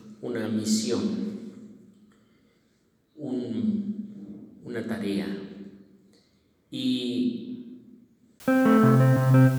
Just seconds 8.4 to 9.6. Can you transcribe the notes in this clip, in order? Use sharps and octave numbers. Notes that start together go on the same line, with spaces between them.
C4
A3
C3
C4
C3
C4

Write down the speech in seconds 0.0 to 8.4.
una misión, un una tarea. Y